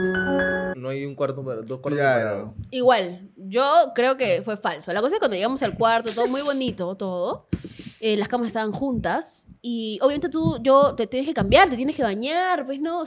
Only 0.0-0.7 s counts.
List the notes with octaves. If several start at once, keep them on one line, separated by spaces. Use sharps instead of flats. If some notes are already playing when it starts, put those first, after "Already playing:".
Already playing: F#3 G#6
F#6
C#4
G#6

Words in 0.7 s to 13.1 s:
No hay un cuarto para dos cuartos Claro. separados. Igual, yo creo que fue falso. La cosa es que cuando llegamos al cuarto, todo muy bonito, todo. eh, las camas estaban juntas. Y obviamente tú, yo, te tienes que cambiar, te tienes que bañar, pues no, o